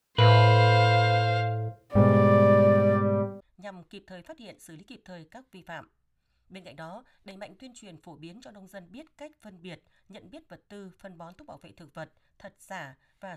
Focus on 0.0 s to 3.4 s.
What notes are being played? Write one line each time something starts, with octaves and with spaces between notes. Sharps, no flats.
A2 B4 C5 F5
G#2 B2 G3 D5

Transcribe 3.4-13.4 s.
nhằm kịp thời phát hiện xử lý kịp thời các vi phạm. Bên cạnh đó, đẩy mạnh tuyên truyền phổ biến cho nông dân biết cách phân biệt, nhận biết vật tư, phân bón thuốc bảo vệ thực vật, thật giả và